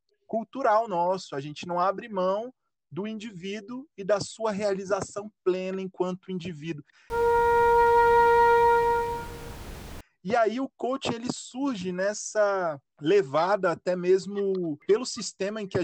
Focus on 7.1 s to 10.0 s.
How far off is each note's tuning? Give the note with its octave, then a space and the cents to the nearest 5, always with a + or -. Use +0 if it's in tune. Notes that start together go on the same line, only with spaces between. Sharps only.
A#4 +15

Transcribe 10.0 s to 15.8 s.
E aí o coach ele surge nessa levada até mesmo pelo sistema em que a